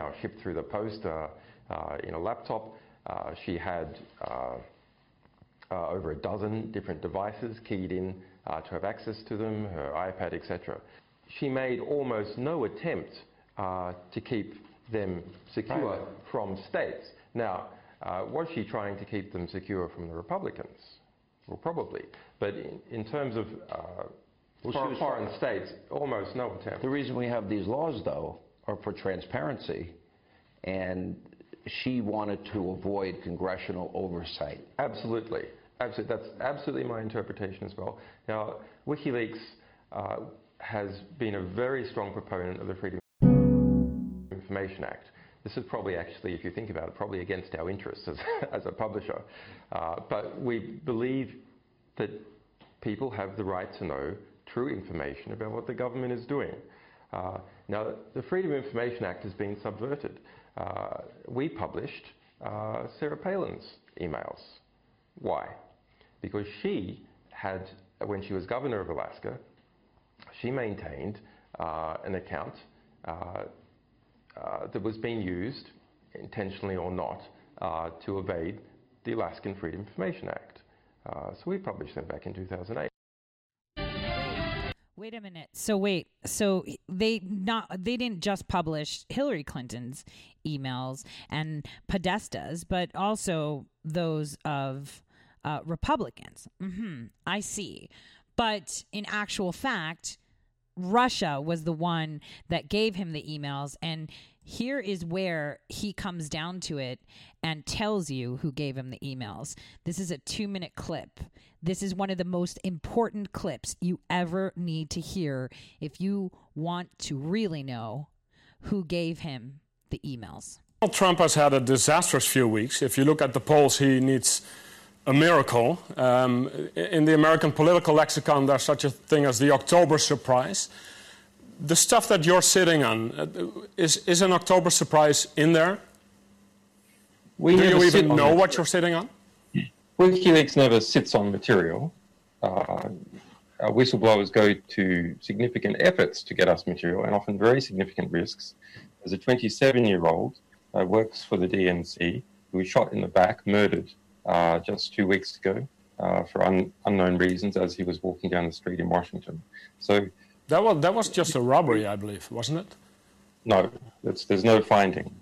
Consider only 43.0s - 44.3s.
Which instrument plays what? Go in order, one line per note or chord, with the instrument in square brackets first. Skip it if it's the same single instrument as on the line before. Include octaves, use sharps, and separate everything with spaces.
[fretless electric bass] C#2 C#3 F#3 B3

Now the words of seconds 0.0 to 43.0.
were shipped through the post uh, uh, in a laptop. Uh, she had uh, uh, over a dozen different devices keyed in uh, to have access to them, her iPad, etc. She made almost no attempt uh, to keep them secure from states. Now, uh, was she trying to keep them secure from the Republicans? Well, probably. But in, in terms of uh, Well, foreign, foreign states, almost no attempt. The reason we have these laws, though, are for transparency, and she wanted to avoid congressional oversight. Absolutely. Absolutely. That's absolutely my interpretation as well. Now, WikiLeaks uh, has been a very strong proponent of the Freedom